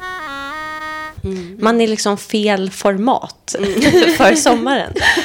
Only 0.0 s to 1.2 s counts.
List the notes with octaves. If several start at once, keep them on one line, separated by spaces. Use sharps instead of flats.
F#4
D#4
C#4
D#4
D#4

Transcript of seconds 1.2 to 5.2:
Mm. Man är liksom fel format för sommaren.